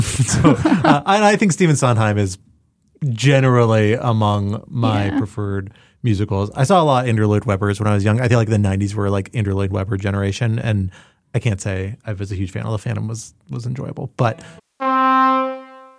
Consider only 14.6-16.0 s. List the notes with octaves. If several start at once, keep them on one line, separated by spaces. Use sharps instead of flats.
C4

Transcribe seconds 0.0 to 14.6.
so, uh, and I think Stephen Sondheim is generally among my yeah. preferred musicals. I saw a lot of Andrew Lloyd Webber's when I was young. I feel like the '90s were like Andrew Lloyd Webber generation, and I can't say I was a huge fan. the Phantom was was enjoyable, but